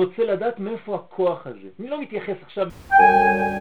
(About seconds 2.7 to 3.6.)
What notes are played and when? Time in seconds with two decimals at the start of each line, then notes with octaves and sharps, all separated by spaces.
2.91 G5
2.99 F#2 D3 G3 G#5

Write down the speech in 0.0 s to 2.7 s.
רוצה לדעת מאיפה הכוח הזה. אני לא מתייחס עכשיו